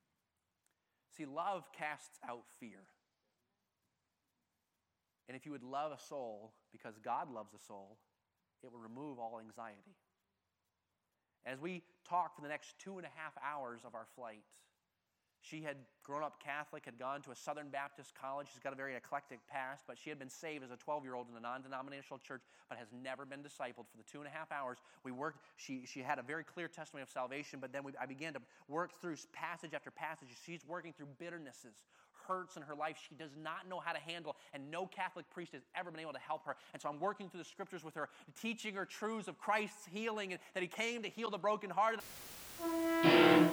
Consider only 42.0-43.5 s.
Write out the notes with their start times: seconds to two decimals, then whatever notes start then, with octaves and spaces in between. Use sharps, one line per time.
42.61 E4
43.04 F3 D#4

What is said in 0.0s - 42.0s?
See, love casts out fear. And if you would love a soul because God loves a soul, it will remove all anxiety. As we talk for the next two and a half hours of our flight, she had grown up Catholic, had gone to a Southern Baptist college. She's got a very eclectic past, but she had been saved as a 12 year old in a non denominational church, but has never been discipled for the two and a half hours. We worked, she, she had a very clear testimony of salvation, but then we, I began to work through passage after passage. She's working through bitternesses, hurts in her life she does not know how to handle, and no Catholic priest has ever been able to help her. And so I'm working through the scriptures with her, teaching her truths of Christ's healing and that He came to heal the brokenhearted.